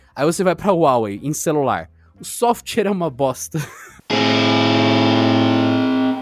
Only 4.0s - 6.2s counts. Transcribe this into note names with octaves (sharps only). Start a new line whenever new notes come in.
A2 C4 G#4